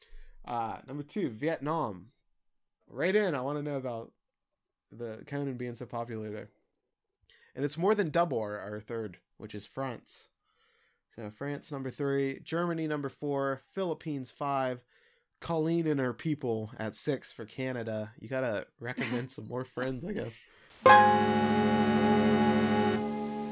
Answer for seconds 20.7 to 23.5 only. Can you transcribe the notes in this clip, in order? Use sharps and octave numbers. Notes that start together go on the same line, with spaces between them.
D2 G#2 F#4 G#4 C5 G#5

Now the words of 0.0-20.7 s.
Uh, number two, Vietnam. Right in. I want to know about the Conan being so popular there, and it's more than double our, our third, which is France. So France number three, Germany number four, Philippines five, Colleen and her people at six for Canada. You gotta recommend some more friends, I guess.